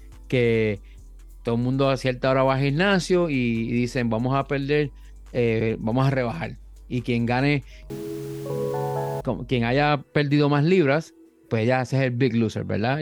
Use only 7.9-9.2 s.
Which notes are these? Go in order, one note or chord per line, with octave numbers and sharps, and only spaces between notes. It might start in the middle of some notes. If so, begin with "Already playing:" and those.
Already playing: C#3 G#3 B3 E4 G#4
C#5
C#3 G#3 B3 G#4 B4
F#5 A5
E5 G#5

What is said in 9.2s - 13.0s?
quien haya perdido más libras, pues ya ese es el big loser, ¿verdad?